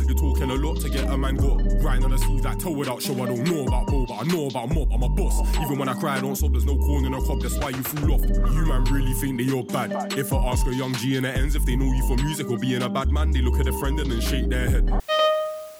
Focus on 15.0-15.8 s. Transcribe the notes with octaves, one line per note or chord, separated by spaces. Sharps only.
D#5